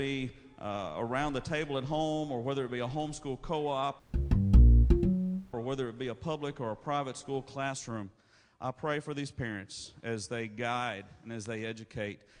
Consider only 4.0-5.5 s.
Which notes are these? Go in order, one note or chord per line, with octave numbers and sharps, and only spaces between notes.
C#2
G2
A#1
F4
F#3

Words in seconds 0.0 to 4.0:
be uh, around the table at home or whether it be a homeschool co op